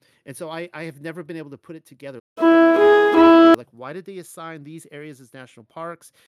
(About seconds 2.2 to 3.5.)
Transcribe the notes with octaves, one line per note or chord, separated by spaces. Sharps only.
E4
G#4
E4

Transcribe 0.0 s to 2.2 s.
And so I, I have never been able to put it together.